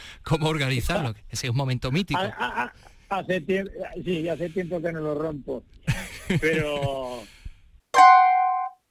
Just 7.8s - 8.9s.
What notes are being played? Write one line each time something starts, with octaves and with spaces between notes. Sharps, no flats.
F#5 G5 C6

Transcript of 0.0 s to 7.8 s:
cómo organizarlo. Ese es un momento mítico. hace tiempo, sí, hace tiempo que no lo rompo, pero